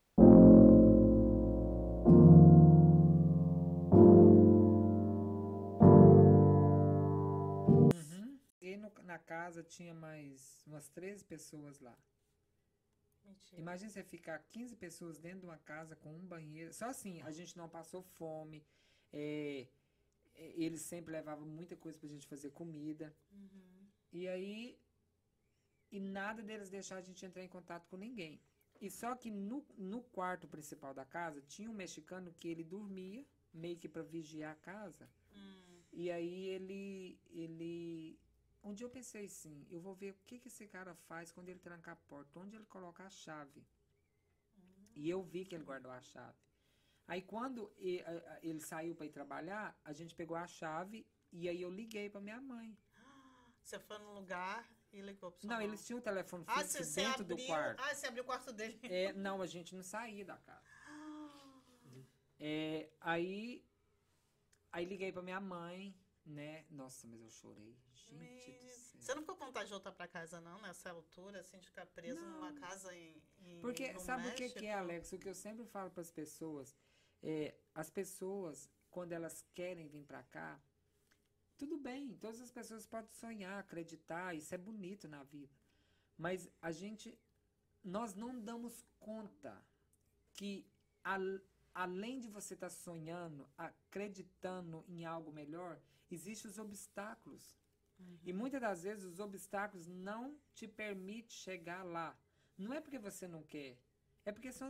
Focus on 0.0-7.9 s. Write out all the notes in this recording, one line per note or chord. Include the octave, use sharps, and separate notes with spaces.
A#1 A2 G3 C4 D#4
F2 D#3 A#3 F4
G2 F3 A3 D#4
G2 D3 F3 A#3
D3 G3 A#3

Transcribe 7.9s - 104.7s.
Uhum. E no- na casa tinha mais umas 13 pessoas lá. Mentira. Imagina você ficar 15 pessoas dentro de uma casa com um banheiro. Só assim, a gente não passou fome. é, é, eles sempre levavam muita coisa pra gente fazer comida. E aí. E nada deles deixar a gente entrar em contato com ninguém. E só que no, no quarto principal da casa tinha um mexicano que ele dormia, meio que pra vigiar a casa. E aí ele, ele. Um dia eu pensei assim, eu vou ver o que, que esse cara faz quando ele tranca a porta, onde ele coloca a chave. E eu vi que ele guardou a chave. Aí quando ele saiu para ir trabalhar, a gente pegou a chave e aí eu liguei para minha mãe. Você foi no lugar e ligou pro seu Não, eles tinham o telefone Ah, fixo você dentro abriu... do quarto. Ah, você abriu o quarto dele. É, não, a gente não saía da casa. É, aí, aí liguei pra minha mãe, né? Nossa, mas eu chorei. Gente do céu. Você não ficou com vontade de voltar pra casa, não, nessa altura, assim, de ficar preso numa casa em. em Porque sabe o que, México? que é, Alex? O que eu sempre falo para as pessoas é, as pessoas quando elas querem vir para cá, tudo bem, todas as pessoas podem sonhar, acreditar, isso é bonito na vida. Mas a gente nós não damos conta que além de você estar sonhando, acreditando em algo melhor, existem os obstáculos. E muitas das vezes os obstáculos não te permitem chegar lá. Não é porque você não quer, é porque são